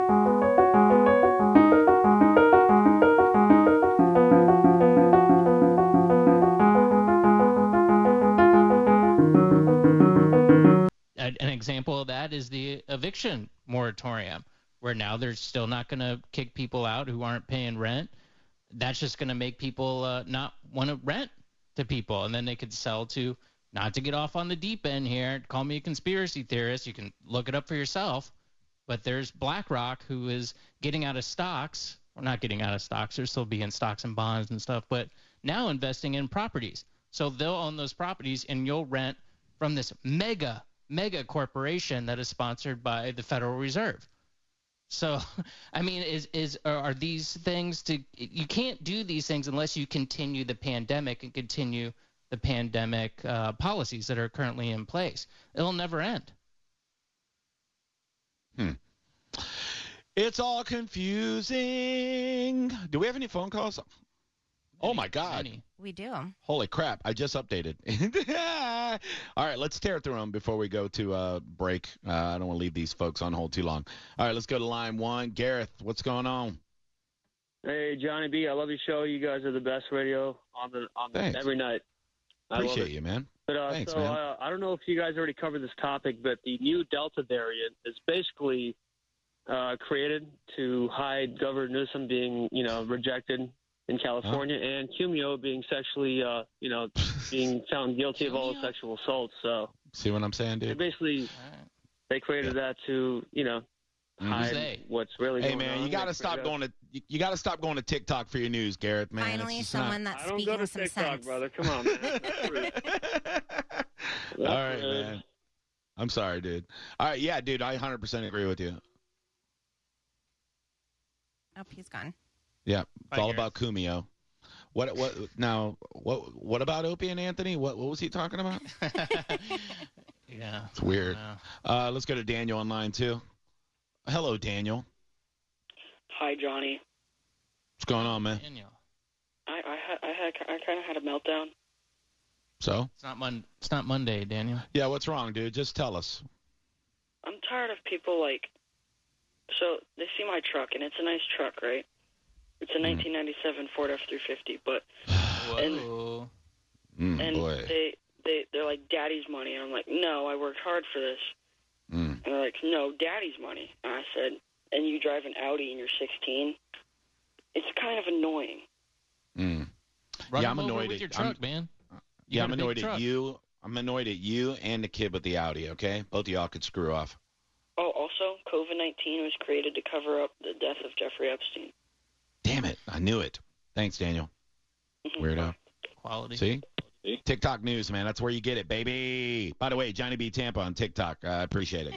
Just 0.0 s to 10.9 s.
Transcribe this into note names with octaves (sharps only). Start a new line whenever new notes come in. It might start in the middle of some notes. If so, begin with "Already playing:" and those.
Already playing: F#4
G#3
B3
C#5
F#4
G#3
B3
C#5
F#4
G#3
D#4
A#4
F#4
G#3
D#4
A#4
F#4
G#3
D#4
A#4
F#4
G#3
D#4
A#4
F#4
F3
B3
F3
F#4
F3
B3
F3
F#4
F3
B3
F3
F#4
F3
B3
F3
F#4
G#3
B3
G#3
F4
G#3
B3
G#3
F4
G#3
B3
G#3
F4
G#3
B3
G#3
F4
D#3
F#3
D#3
B3
D#3
F#3
D#3
B3
D#3
F#3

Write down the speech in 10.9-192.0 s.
An example of that is the eviction moratorium, where now they're still not going to kick people out who aren't paying rent. That's just going to make people uh, not want to rent to people, and then they could sell to not to get off on the deep end here, call me a conspiracy theorist. You can look it up for yourself. But there's BlackRock who is getting out of stocks, or not getting out of stocks, they're still being stocks and bonds and stuff, but now investing in properties. So they'll own those properties and you'll rent from this mega, mega corporation that is sponsored by the Federal Reserve. So, I mean, is is are these things to you can't do these things unless you continue the pandemic and continue the pandemic uh, policies that are currently in place. It'll never end. Hmm. It's all confusing. Do we have any phone calls? Many, oh my God. Many. We do. Holy crap. I just updated. All right, let's tear through them before we go to uh, break. Uh, I don't want to leave these folks on hold too long. All right, let's go to line one. Gareth, what's going on? Hey, Johnny B. I love your show. You guys are the best radio on the on the, every night. Appreciate you, man. But uh, Thanks, so man. Uh, I don't know if you guys already covered this topic, but the new Delta variant is basically uh, created to hide Governor Newsom being, you know, rejected in California huh? and Cuomo being sexually, uh, you know, being found guilty of all sexual assaults. So see what I'm saying, dude? They basically they created yeah. that to, you know, hide what's really hey man you got to stop going to you, you got to stop going to tiktok for your news Gareth. man finally someone not, that's speaking I don't go to some TikTok, sense brother come on man all right man i'm sorry dude all right yeah dude i 100% agree with you oh he's gone Yeah, it's Bye, all Gareth. about Cuomo. What what now? What what about Opie and Anthony? What what was he talking about? Yeah. It's weird. Uh, let's go to Daniel online too. Hello, Daniel. Hi, Johnny. What's going on, man? Daniel. I I had I had I kind of had a meltdown. So It's not Mon- It's not Monday, Daniel. yeah, what's wrong, dude? Just tell us. I'm tired of people like. So they see my truck, and it's a nice truck, right? It's a 1997 Ford F350, but Whoa. Mm, and boy. they they they're like daddy's money, and I'm like, no, I worked hard for this. Mm. And they're like, no, daddy's money. And I said, and you drive an Audi and you're 16. It's kind of annoying. Mm. Run Yeah, I'm annoyed with at- your truck, I'm- man. Yeah, I'm annoyed at truck. you. I'm annoyed at you and the kid with the Audi. Okay, both of y'all could screw off. Oh, also, COVID 19 was created to cover up the death of Jeffrey Epstein. Damn it! I knew it. Thanks, Daniel. Weirdo. Quality. See? TikTok news, man. That's where you get it, baby. By the way, Johnny B Tampa on TikTok. I appreciate it.